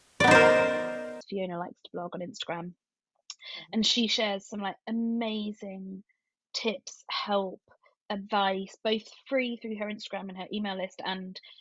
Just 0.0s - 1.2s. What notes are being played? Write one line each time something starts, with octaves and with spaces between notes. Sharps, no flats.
B3 D#4 A#4 C5 D5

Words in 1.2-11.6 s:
Fiona likes to blog on Instagram, mm-hmm. and she shares some like amazing tips, help, advice, both free through her Instagram and her email list, and